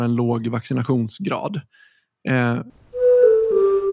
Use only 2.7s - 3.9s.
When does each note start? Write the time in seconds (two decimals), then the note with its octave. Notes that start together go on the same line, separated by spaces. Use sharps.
2.94 B4
3.23 A4
3.44 A4
3.52 G4